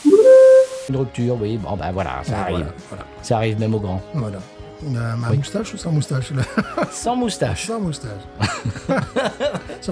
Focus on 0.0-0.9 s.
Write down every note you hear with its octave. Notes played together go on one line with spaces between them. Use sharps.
D4
G4
A4
C5